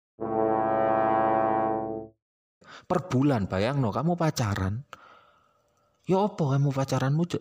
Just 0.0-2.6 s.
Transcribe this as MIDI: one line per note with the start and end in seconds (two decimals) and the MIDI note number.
0.21 2.01 37
0.21 2.01 45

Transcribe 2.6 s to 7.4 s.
Per bulan bayang no kamu pacaran. Ya apa kamu pacaranmu